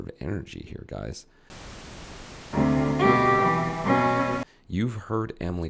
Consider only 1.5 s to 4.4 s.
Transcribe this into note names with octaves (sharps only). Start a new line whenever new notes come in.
D2 C3
B2 G4
E3
B2 C#4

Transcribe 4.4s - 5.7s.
You've heard Emily